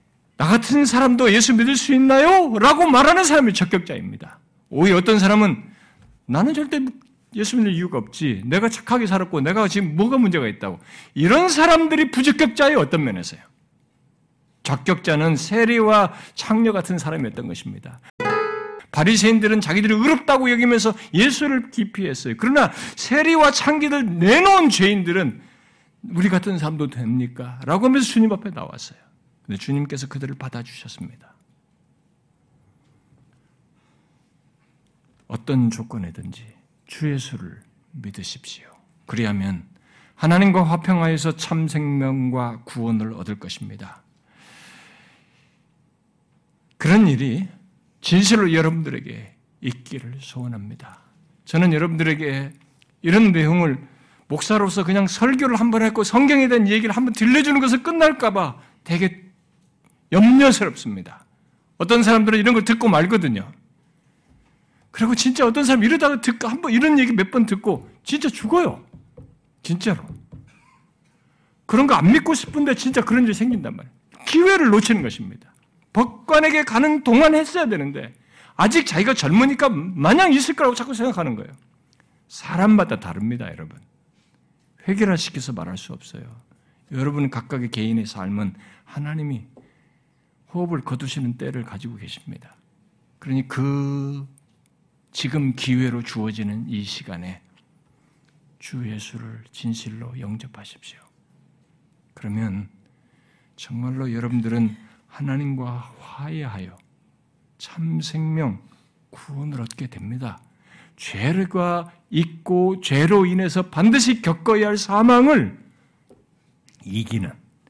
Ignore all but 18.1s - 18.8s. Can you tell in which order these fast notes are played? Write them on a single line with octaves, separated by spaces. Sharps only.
B4 G#4 A4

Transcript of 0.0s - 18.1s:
나 같은 사람도 예수 믿을 수 있나요? 라고 말하는 사람이 적격자입니다. 오히려 어떤 사람은 나는 절대 예수 믿을 이유가 없지. 내가 착하게 살았고 내가 지금 뭐가 문제가 있다고. 이런 사람들이 부적격자의 어떤 면에서요. 적격자는 세리와 창녀 같은 사람이었던 것입니다.